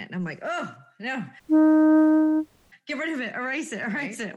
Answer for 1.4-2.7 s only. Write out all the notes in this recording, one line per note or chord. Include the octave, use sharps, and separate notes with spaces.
D#4